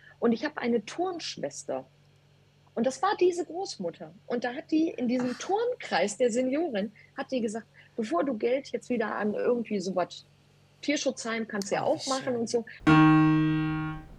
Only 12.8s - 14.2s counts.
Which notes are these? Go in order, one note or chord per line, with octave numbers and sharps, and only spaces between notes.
D#3